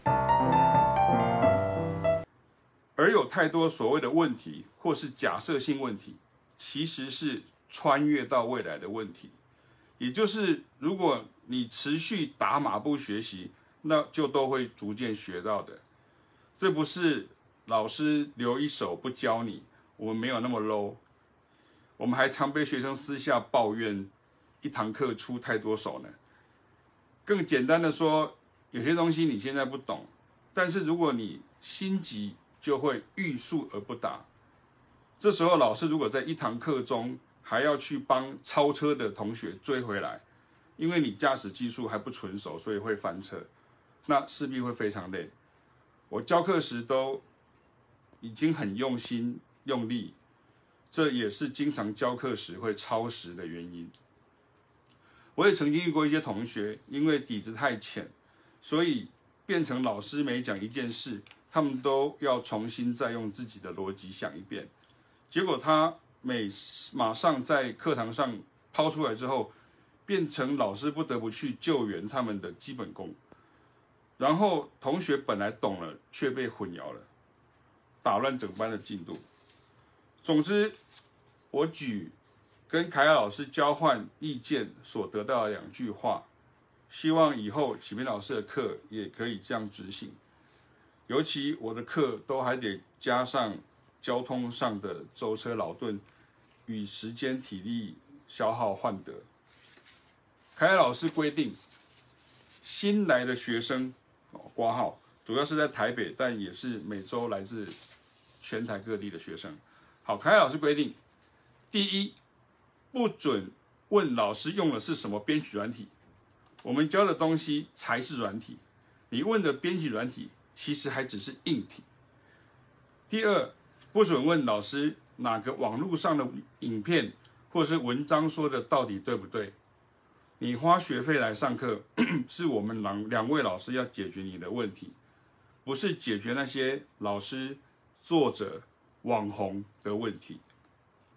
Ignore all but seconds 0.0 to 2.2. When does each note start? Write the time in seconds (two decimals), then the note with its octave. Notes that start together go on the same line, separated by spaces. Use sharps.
0.06 C2 A5
0.29 A#5
0.40 C3
0.45 E3
0.52 A5
0.74 C2 A5
0.96 G5
1.08 A#2 F3
1.20 F5
1.42 G2 E5
1.76 E3
2.04 E5